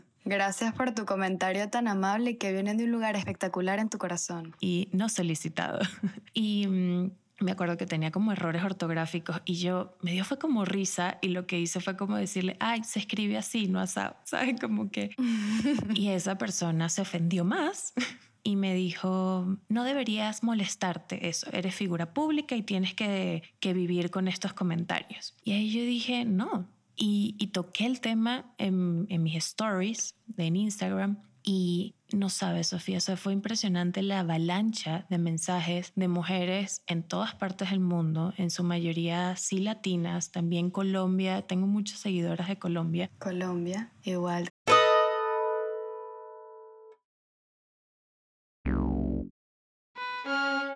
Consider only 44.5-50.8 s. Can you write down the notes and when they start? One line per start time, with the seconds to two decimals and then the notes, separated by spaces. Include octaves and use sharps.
44.67 A4 B4 D#5
48.65 F#1 C2
49.97 B4
50.27 C#4 F6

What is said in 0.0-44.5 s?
Gracias por tu comentario tan amable que viene de un lugar espectacular en tu corazón. y no solicitado. Y mm, me acuerdo que tenía como errores ortográficos y yo me dio fue como risa y lo que hice fue como decirle, ay, se escribe así, no asado, ¿sabes? Como que... y esa persona se ofendió más y me dijo, no deberías molestarte eso, eres figura pública y tienes que, que vivir con estos comentarios. Y ahí yo dije, no. Y, y toqué el tema en, en mis stories de en Instagram y no sabes, Sofía, o sea, fue impresionante la avalancha de mensajes de mujeres en todas partes del mundo, en su mayoría sí latinas, también Colombia, tengo muchas seguidoras de Colombia, Colombia, igual